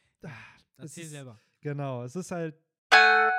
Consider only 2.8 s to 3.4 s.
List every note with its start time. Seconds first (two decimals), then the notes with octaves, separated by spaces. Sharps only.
2.92 A3 F#5 G#5